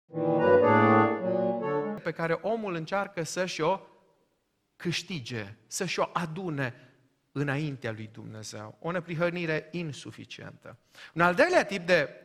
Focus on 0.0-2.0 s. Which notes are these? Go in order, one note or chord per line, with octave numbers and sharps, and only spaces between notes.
A#2 D#3 E3
G2 F#3 A#3 B4 A#5
A2 A#3 D4 G#4 C#5 D5
A#2 F#3
D3 A4 C#5
G#3